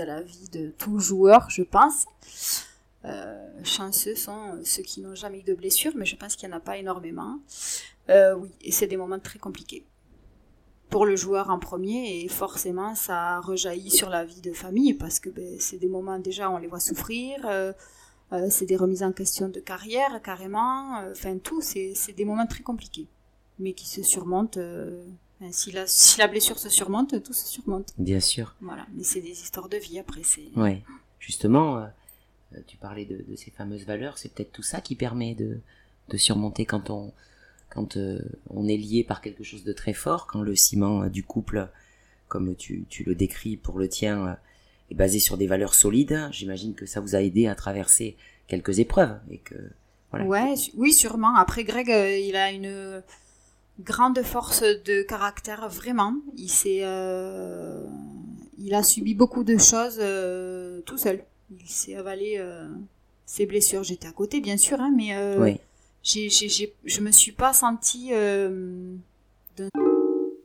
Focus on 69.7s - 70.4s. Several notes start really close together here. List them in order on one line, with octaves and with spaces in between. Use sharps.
D4 A4 F#4 D#4 A#4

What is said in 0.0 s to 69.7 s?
la vie de tout joueur, je pense. Euh, chanceux sont ceux qui n'ont jamais eu de blessure, mais je pense qu'il n'y en a pas énormément. Euh, oui, et c'est des moments très compliqués. Pour le joueur en premier, et forcément, ça rejaillit sur la vie de famille, parce que ben, c'est des moments, déjà, on les voit souffrir, euh, c'est des remises en question de carrière, carrément, euh, enfin tout, c'est des moments très compliqués, mais qui se surmontent. euh, si, la, si la blessure se surmonte, tout se surmonte. Bien sûr. Voilà, mais c'est des histoires de vie après, c'est... Ouais. Justement, tu parlais de, de ces fameuses valeurs. C'est peut-être tout ça qui permet de, de surmonter quand on quand euh, on est lié par quelque chose de très fort, quand le ciment euh, du couple, comme tu, tu le décris pour le tien, est basé sur des valeurs solides. J'imagine que ça vous a aidé à traverser quelques épreuves et que voilà. Ouais, oui, sûrement. Après, Greg, euh, il a une grande force de caractère, vraiment. Il s'est, euh, il a subi beaucoup de choses euh, tout seul. Il s'est avalé ses blessures. J'étais à côté, bien sûr, hein, mais Oui. j'ai, j'ai, j'ai, je me suis pas sentie d'un